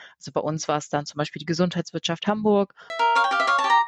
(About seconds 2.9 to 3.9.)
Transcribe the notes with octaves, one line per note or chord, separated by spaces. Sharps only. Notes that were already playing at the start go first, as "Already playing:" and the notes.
Already playing: E5
A#4
C#5 F5
G5
G4 F5
E5
C#5 F5
A5
G4
A#5